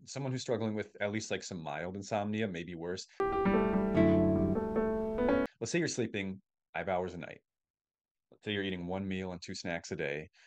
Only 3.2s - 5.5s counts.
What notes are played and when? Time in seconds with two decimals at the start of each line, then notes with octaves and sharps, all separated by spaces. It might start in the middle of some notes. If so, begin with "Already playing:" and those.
Already playing: G4
3.32 G4
3.45 G3
3.54 A3
3.73 G3
3.95 F#2 D3 A3 E4
4.14 F#3
4.35 G3
4.55 A3
4.76 A3
5.18 B3
5.29 C#4